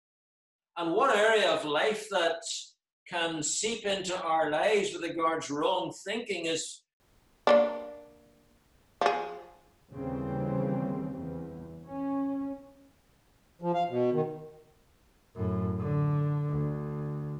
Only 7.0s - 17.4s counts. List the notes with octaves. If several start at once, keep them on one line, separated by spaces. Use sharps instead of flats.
A#3 C#4 D4
F3 G#4
D#2 C#3 E3 G3 C4
E2
C#4
F3
F5
B2
D#3
F#2 A2
D3
D2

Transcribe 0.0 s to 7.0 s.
And one area of life that can seep into our lives with regards wrong thinking is